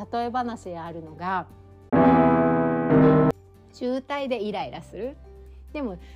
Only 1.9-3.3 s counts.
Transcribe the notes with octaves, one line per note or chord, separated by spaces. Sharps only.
E2 C3 E3
C2 C3 D#3